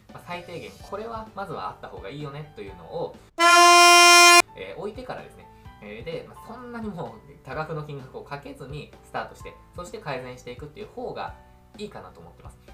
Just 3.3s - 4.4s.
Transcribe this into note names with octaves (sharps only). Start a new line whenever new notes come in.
F4